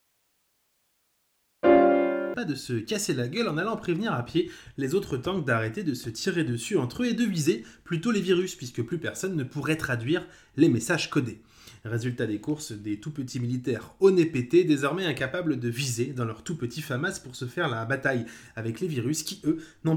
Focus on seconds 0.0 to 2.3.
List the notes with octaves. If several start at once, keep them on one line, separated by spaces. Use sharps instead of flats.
G3 C#4 F4 C5 D5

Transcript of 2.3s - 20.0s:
pas de se casser la gueule en allant prévenir à pied les autres tanks d'arrêter de se tirer dessus entre eux et de viser plutôt les virus, puisque plus personne ne pourrait traduire les messages codés. Résultat des courses, des tout petits militaires au nez pété, désormais incapables de viser dans leur tout petit FAMAS pour se faire la bataille avec les virus qui, eux, n'ont